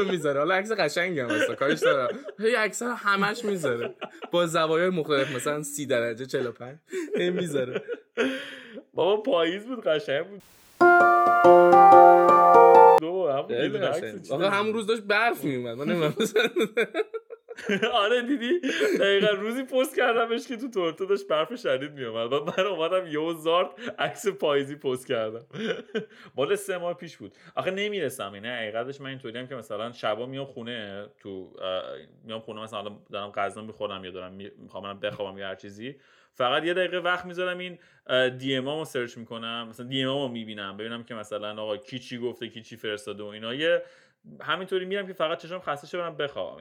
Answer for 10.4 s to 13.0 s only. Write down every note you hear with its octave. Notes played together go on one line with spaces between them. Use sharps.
F4
D5
F5
F3
G4
F3
D5
A#4
A5